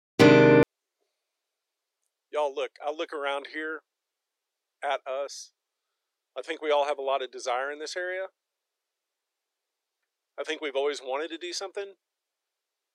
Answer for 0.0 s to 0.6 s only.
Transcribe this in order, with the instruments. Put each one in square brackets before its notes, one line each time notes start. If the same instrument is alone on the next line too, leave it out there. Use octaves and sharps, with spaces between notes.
[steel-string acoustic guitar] C3 D#3 G#3 D4